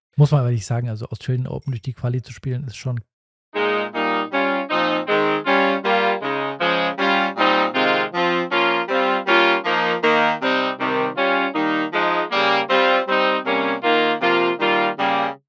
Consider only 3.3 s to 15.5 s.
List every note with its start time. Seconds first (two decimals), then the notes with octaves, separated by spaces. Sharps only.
3.54 A#2 G#3 D#4
3.92 A#2 G3 A#3 D#4
4.31 G3 C#4 F4
4.69 A#2 F3 C4 D#4
5.07 D#3 G#3 C4
5.45 G3 C#4 F4
5.83 G3 A#3 F4
6.21 C#3 G#3 D#4
6.60 C#3 F3 G#3
6.98 G3 C#4 F4
7.36 A#2 G3 C4 D#4
7.74 C3 D#3 G#3 C4 F4
8.12 F3 C4 F4
8.50 F3 A#3 C#4 F4
8.88 G3 C4 F4
9.26 G3 A#3 C#4 F4
9.64 F3 A#3 D#4
10.02 D#3 A#3 D#4
10.40 C3 G3 C4 D#4
10.78 C3 D#3 G3
11.16 G3 C#4 F4
11.54 D#3 G3 A#3 D#4
11.92 F3 G#3 D#4
12.31 C#3 G3 A#3
12.69 G3 C4 F4
13.07 G3 C4 D#4
13.45 C3 G3 A#3 C#4
13.83 D#3 A#3 F4
14.21 C3 F3 A#3 F4
14.59 D#3 G3 A#3 F4
14.98 C#3 G3 A#3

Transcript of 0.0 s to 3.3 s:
Muss man aber nicht sagen, also Australian Open durch die Quali zu spielen, ist schon